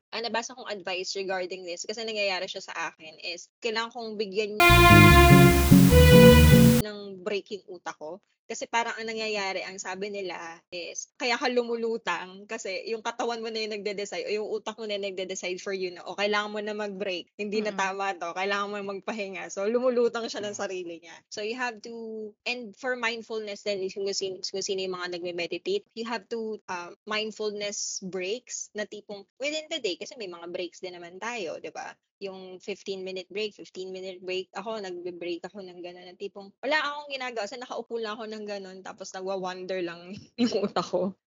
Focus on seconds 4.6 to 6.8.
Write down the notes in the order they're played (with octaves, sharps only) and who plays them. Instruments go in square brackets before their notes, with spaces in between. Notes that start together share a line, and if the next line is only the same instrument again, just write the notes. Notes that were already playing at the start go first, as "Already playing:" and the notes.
Already playing: [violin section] F4
[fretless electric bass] A#1
G#2 D#3
C#2
C#3 F#3 C#4
C#2
C#3 F#3 C#4
[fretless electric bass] D#2 [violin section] B4
[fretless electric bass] C#3 F3 A#3
D#2
C#3 F3 A#3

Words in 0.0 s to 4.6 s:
Ang nabasa kong advice regarding this, kasi nangyayari siya sa akin, is kailangan kong bigyan